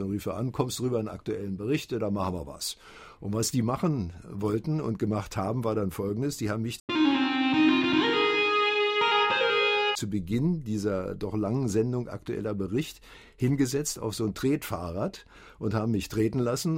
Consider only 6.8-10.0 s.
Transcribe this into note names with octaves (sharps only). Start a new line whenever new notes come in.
F4
D#4
C#4
C4
D#4
F4
F4
D#4
A#4
G#4
A#4
G#4
C5
A#4
G#4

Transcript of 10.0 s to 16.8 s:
zu Beginn dieser doch langen Sendung aktueller Bericht hingesetzt auf so ein Tretfahrrad und haben mich treten lassen.